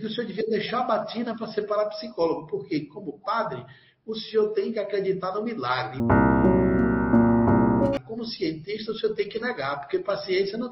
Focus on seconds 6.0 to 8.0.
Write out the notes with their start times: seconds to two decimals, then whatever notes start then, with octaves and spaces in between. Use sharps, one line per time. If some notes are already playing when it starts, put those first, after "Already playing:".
Already playing: A#2 A#3
6.10 C2
6.44 F#3
6.78 A#3
7.13 A#2
7.47 C2
7.81 C#4